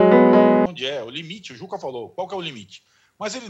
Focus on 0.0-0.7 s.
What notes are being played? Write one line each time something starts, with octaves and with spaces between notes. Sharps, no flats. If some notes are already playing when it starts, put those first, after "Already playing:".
Already playing: F#3 G#3
B3
G#3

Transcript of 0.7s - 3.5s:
onde é. O limite, o Juca falou, qual que é o limite? Mas ele